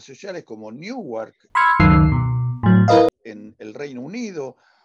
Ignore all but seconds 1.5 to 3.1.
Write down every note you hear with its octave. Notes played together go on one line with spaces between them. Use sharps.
B5 C6 E6 F6 G#6 C#7
C#2 F#2 D#3 E6 C7
B2
A2 F#3
E4 A#4 B4 D#5 F5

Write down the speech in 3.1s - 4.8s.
en el Reino Unido,